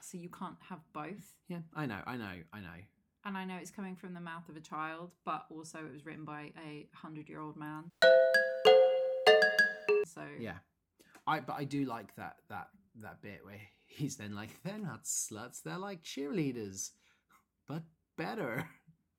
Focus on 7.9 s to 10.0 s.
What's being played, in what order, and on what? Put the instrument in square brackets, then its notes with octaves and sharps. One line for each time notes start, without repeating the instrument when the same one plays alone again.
[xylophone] C5 E5 F#6
G#6
A4 C5 F#5
A4 D#5 F#5 A6
G#6
G#6
G#4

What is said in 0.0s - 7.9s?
So you can't have both. Yeah, I know, I know, I know. And I know it's coming from the mouth of a child, but also it was written by a hundred-year-old man.